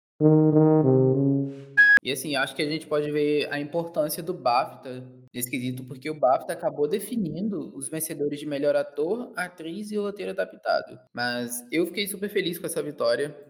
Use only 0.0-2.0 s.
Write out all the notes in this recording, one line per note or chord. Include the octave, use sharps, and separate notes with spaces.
D#3
D#3
C3
C#3
G#6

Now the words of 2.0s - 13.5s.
E assim, acho que a gente pode ver a importância do BAFTA nesse quesito, porque o BAFTA acabou definindo os vencedores de melhor ator, atriz e roteiro adaptado. Mas eu fiquei super feliz com essa vitória.